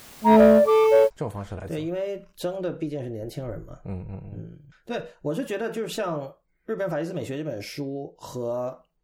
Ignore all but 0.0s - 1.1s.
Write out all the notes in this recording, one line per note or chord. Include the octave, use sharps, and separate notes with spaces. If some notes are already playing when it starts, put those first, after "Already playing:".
A3 A#5
D5
A4 D6
C#5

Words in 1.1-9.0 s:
这种方式来做对，，因为争的毕竟是年轻人嘛。嗯嗯嗯对我是觉得，就是像《日本法西斯美学》这本书和